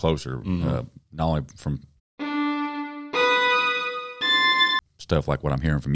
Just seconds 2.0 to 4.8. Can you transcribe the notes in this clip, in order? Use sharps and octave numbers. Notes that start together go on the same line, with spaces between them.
D4
B4 D#6
C6 A6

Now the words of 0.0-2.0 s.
closer. Mm-hmm. Uh, not only from